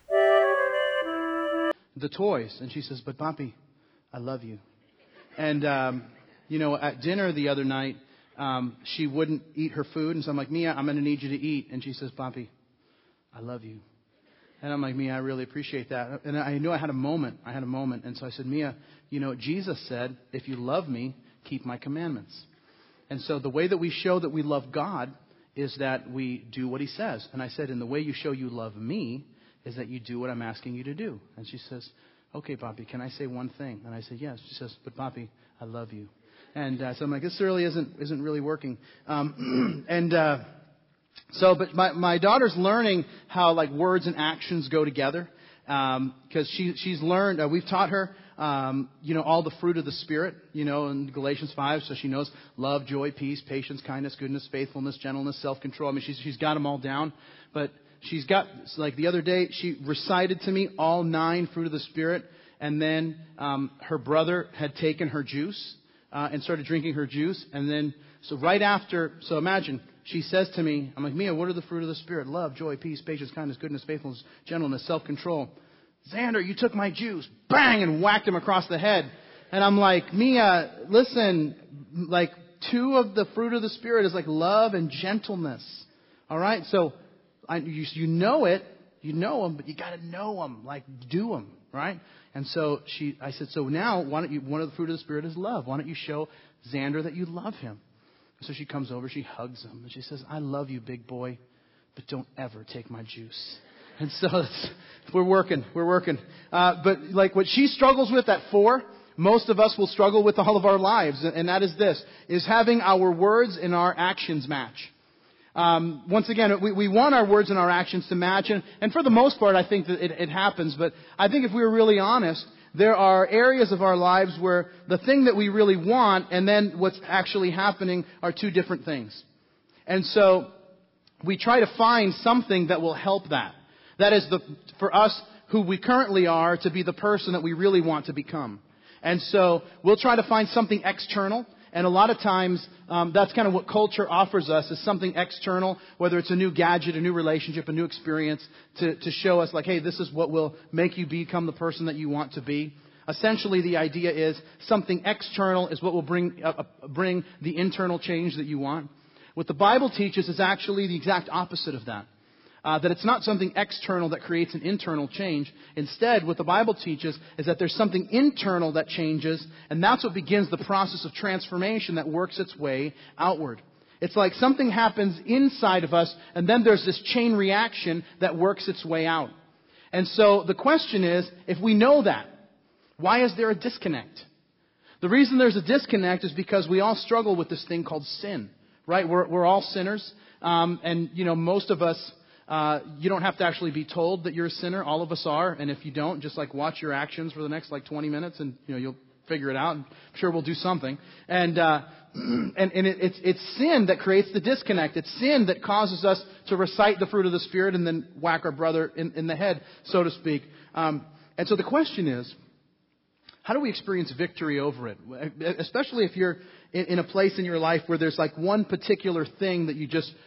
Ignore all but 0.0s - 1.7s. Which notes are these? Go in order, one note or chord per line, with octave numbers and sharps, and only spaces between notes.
G4 D5 E5
C#5
C5
D5
E4 D5
E4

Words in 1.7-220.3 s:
the toys. And she says, but Poppy, I love you. And, um, you know, at dinner the other night, um, she wouldn't eat her food. And so I'm like, Mia, I'm going to need you to eat. And she says, Poppy, I love you. And I'm like, Mia, I really appreciate that. And I knew I had a moment. I had a moment. And so I said, Mia, you know, Jesus said, if you love me, keep my commandments. And so the way that we show that we love God is that we do what he says. And I said, and the way you show you love me is that you do what I'm asking you to do. And she says, okay, Poppy, can I say one thing? And I said, yes. She says, but Poppy, I love you. And uh, so I'm like, this really isn't, isn't really working. Um, and, uh, so, but my, my daughter's learning how like words and actions go together. Um, cause she, she's learned, uh, we've taught her, um, you know, all the fruit of the Spirit, you know, in Galatians 5, so she knows love, joy, peace, patience, kindness, goodness, faithfulness, gentleness, self-control. I mean, she's, she's got them all down. But she's got, like the other day, she recited to me all nine fruit of the Spirit, and then, um, her brother had taken her juice, uh, and started drinking her juice, and then, so right after, so imagine, she says to me, I'm like, Mia, what are the fruit of the Spirit? Love, joy, peace, patience, kindness, goodness, faithfulness, gentleness, self-control. Xander, you took my juice. Bang! And whacked him across the head. And I'm like, Mia, listen, like two of the fruit of the Spirit is like love and gentleness. Alright? So, I, you, you know it. You know them, but you gotta know them. Like, do them. Right? And so she, I said, so now, why don't you, one of the fruit of the Spirit is love. Why don't you show Xander that you love him? So she comes over, she hugs him, and she says, I love you, big boy, but don't ever take my juice. And so we're working, we're working. Uh, but like what she struggles with at four, most of us will struggle with all of our lives, and that is this, is having our words and our actions match. Um, once again, we, we want our words and our actions to match, and, and for the most part, I think that it, it happens, but I think if we were really honest, there are areas of our lives where the thing that we really want and then what's actually happening are two different things. And so, we try to find something that will help that. That is the, for us who we currently are to be the person that we really want to become. And so, we'll try to find something external and a lot of times, um, that's kind of what culture offers us is something external, whether it's a new gadget, a new relationship, a new experience, to, to show us like, hey, this is what will make you become the person that you want to be. Essentially, the idea is something external is what will bring, uh, uh, bring the internal change that you want. What the Bible teaches is actually the exact opposite of that. Uh, that it's not something external that creates an internal change. Instead, what the Bible teaches is that there's something internal that changes, and that's what begins the process of transformation that works its way outward. It's like something happens inside of us, and then there's this chain reaction that works its way out. And so the question is, if we know that, why is there a disconnect? The reason there's a disconnect is because we all struggle with this thing called sin, right? We're, we're all sinners, um, and you know most of us uh, you don't have to actually be told that you're a sinner. All of us are, and if you don't, just like watch your actions for the next like 20 minutes, and you know you'll figure it out. I'm sure we'll do something. And uh, and, and it, it's it's sin that creates the disconnect. It's sin that causes us to recite the fruit of the spirit and then whack our brother in, in the head, so to speak. Um, and so the question is, how do we experience victory over it? Especially if you're in a place in your life where there's like one particular thing that you just